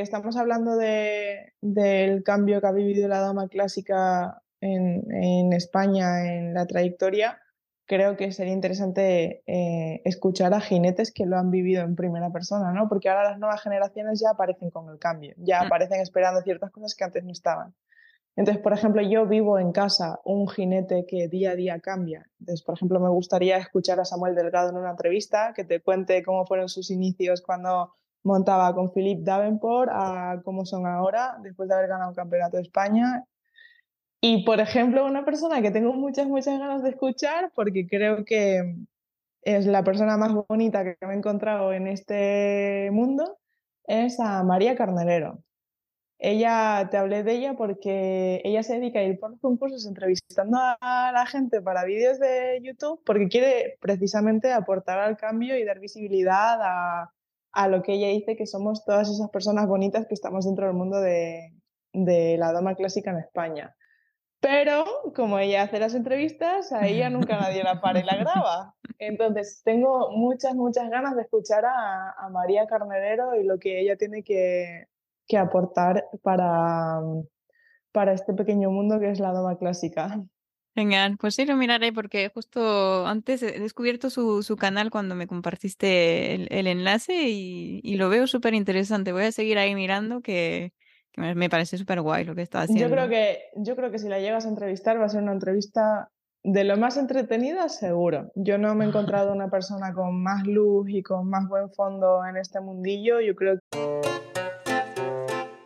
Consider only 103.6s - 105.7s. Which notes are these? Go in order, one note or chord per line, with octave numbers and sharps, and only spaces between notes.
D3 A#3
C#4 F4
F#3
A3 C4 F4
C3 F#3
A3 C4 F4